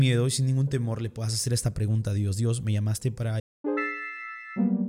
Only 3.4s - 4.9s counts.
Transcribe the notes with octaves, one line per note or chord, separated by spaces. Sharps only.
D4 G#4 C5
E6 A6 B6 C7 E7
F#3 G3 A#3 B3